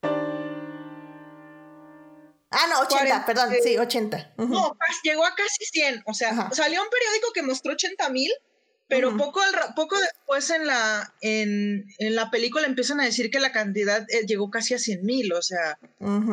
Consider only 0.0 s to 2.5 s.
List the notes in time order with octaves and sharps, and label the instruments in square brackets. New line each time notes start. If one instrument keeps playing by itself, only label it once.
[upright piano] D#3 D4 G4 C5 D5